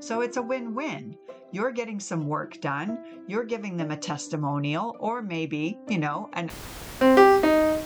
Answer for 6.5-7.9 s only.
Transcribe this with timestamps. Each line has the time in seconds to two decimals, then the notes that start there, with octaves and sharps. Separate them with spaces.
7.01 C4
7.17 G4
7.43 D#4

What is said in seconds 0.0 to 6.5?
So it's a win win. You're getting some work done, you're giving them a testimonial, or maybe, you know, an